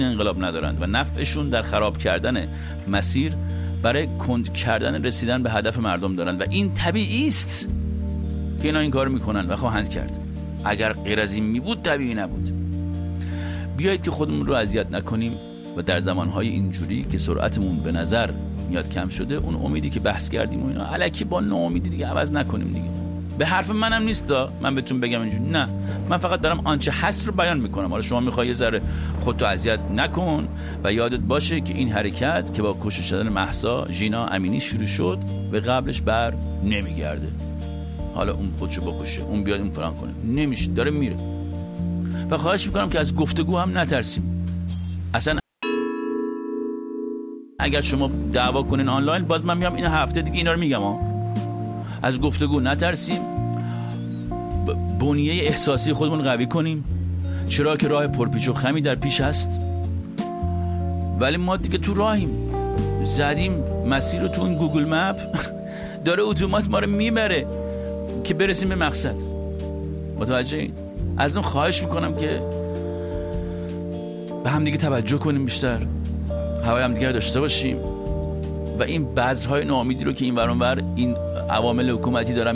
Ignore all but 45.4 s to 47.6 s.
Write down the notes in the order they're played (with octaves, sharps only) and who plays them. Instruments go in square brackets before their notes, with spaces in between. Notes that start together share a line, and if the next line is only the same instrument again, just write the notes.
[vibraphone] B3 C#4 E4 G#4 A4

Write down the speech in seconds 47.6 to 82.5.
اگر شما دعوا کنین آنلاین باز من میام این هفته دیگه اینا رو میگم ها. از گفتگو نترسیم. بنیه احساسی خودمون قوی کنیم. چرا که راه پرپیچ و خمی در پیش هست. ولی ما دیگه تو راهیم. زدیم مسیر رو تو این گوگل مپ. داره اتومات ما رو می‌بره که برسیم به مقصد. متوجه این از اون خواهش می‌کنم که به هم دیگه توجه کنیم بیشتر. هوای هم دیگه داشته باشیم. و این بذرهای ناامیدی رو که این ورانور این عوامل حکومتی دارن